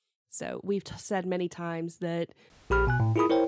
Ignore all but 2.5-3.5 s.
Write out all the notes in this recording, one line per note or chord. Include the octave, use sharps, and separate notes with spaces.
A#1 G4 B5 F6
B2 G#5 F#6
A2
E4 F4 G#4 A#4 B5 D#6
E4 A#4 C5 C#5 G5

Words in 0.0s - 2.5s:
So we've t- said many times that